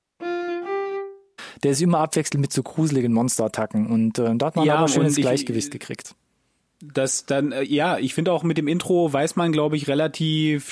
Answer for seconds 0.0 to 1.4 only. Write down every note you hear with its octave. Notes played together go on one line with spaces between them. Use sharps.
F4
G4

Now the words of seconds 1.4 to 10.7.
der sich immer abwechselt mit so gruseligen Monsterattacken. Und äh, da hat man Ja, aber schönes und ich- Gleichgewicht gekriegt. Das dann, äh, ja, ich finde auch mit dem Intro weiß man, glaube ich, relativ